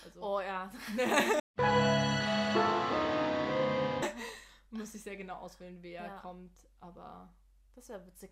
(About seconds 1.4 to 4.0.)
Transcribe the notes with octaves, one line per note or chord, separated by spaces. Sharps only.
C#2 G#2 B4 E5 G#5 F#6
B3 C#4
F4 A4
D2 D#4
C5